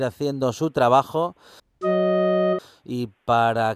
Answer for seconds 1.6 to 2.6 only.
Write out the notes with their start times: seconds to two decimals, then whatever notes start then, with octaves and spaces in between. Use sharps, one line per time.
1.83 F#3 D#5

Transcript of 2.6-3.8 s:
y para